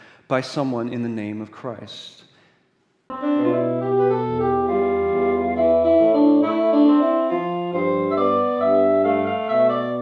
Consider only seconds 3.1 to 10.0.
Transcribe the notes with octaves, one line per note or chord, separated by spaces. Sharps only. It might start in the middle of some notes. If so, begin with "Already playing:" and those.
Already playing: C4
D4
B2
F4
E4
B2 G4
B4
A4
E2
G4
G3 F4
E2
E3 E4
E4
A2
D4
A3 E4
D4
C4
E4
F3 F4
G2 C5
E5
B3 D5
G2 E5
A3 F5
F5
B2 E5
D5